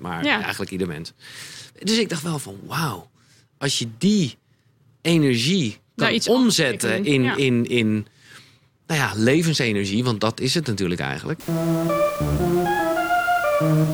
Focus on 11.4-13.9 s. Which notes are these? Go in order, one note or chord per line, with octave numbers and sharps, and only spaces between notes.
E3
D5
D2
F3
G#5
E4
F5
D5
D#3